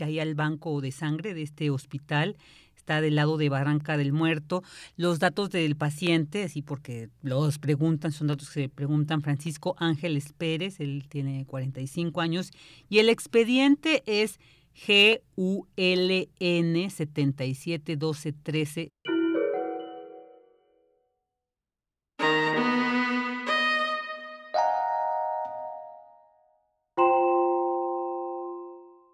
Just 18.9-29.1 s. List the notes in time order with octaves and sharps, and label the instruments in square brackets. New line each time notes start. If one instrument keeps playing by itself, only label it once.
[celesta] E4 F#4 F6 F#6 D7 F#7
G#4 A#4 B4 C#5 D5
B4 F#5
F#7
[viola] D#3 A#5
B3
D#5
[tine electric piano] D#5 F5 F#5 G#5 A#5
[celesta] F4 C5 G5 A#5 C6 E7